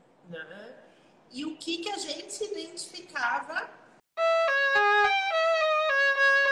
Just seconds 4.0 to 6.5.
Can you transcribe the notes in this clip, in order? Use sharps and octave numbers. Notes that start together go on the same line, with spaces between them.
E5
C#5
G#4
G5
E5
D#5
C#5
C#5